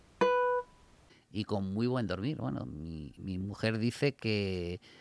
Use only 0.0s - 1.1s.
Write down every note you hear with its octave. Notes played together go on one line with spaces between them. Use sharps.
B4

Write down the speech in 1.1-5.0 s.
y con muy buen dormir. Bueno, mi, mi mujer dice que